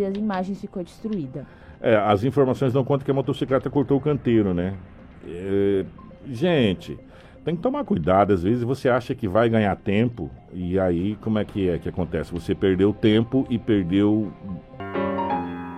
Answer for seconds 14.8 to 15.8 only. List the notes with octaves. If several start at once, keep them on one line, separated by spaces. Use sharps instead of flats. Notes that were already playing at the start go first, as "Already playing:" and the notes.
Already playing: G2 F5
G3 C#4
A#5
F2 G#5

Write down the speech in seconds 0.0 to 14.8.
as imagens, ficou destruída. É, as informações dão conta que a motocicleta cortou o canteiro, né? É, gente, tem que tomar cuidado. Às vezes você acha que vai ganhar tempo e aí como é que é que acontece? Você perdeu tempo e perdeu